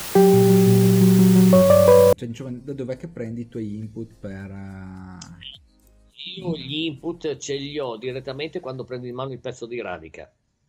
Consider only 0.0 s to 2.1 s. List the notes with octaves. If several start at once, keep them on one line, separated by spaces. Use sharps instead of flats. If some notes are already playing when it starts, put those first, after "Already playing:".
F#3 G4
A#2
F#3
A#2
F#3
F#3
F#3
F#3
G2 C#5
G2 D5
B4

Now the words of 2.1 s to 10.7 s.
Cioè diciamo, da dov'è che prendi i tuoi input per uh... io gli input ce li ho direttamente quando prendo in mano il pezzo di radica.